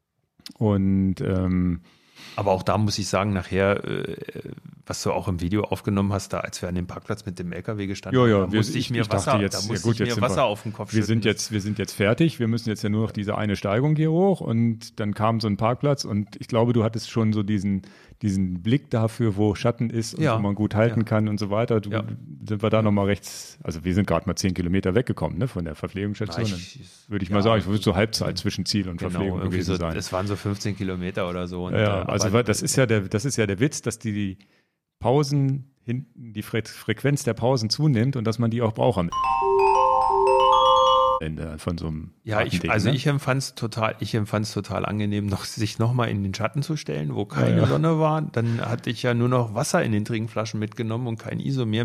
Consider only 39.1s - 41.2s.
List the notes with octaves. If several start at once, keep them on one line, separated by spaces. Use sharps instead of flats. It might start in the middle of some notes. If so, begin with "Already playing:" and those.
C6
G5 A#5
G4
G5 A5
A#5
C5 C6
G5
A#5
G4
C5 A#5
C6
A5
D6
C5 C6
C5 D6
C6
C5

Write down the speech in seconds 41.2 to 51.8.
Ende von so einem Ja, ich, also ne? ich empfand es total, ich empfand es total angenehm, noch, sich nochmal in den Schatten zu stellen, wo keine Ja, ja. Sonne war. Dann hatte ich ja nur noch Wasser in den Trinkflaschen mitgenommen und kein ISO mehr,